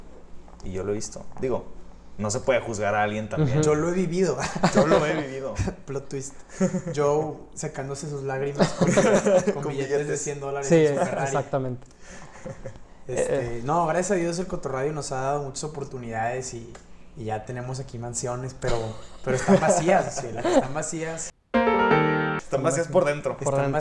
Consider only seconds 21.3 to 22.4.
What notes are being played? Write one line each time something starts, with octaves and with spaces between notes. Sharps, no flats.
A#3 C5
A4
G3
A#4
D#3 A4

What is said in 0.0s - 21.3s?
Y yo lo he visto. Digo, no se puede juzgar a alguien también. Yo lo he vivido. Yo lo he vivido. Plot twist. Joe secándose sus lágrimas con, con Con billetes, de billetes. 100 dólares Sí, en su Ferrari. exactamente. Este, no, gracias a Dios el Cotorradio nos ha dado muchas oportunidades y, y ya tenemos aquí mansiones, pero, pero están vacías, sí, las que están vacías.